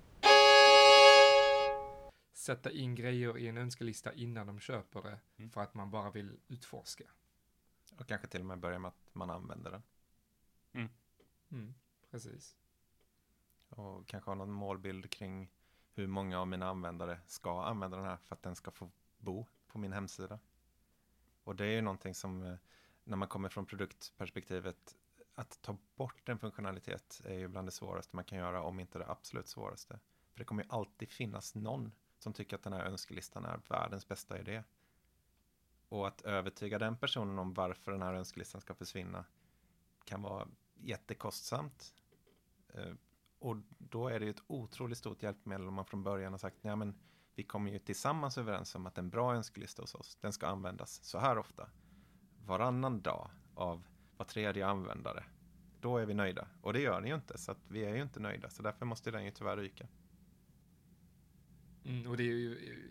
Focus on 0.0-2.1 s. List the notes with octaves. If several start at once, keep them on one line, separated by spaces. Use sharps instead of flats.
G#4 C#5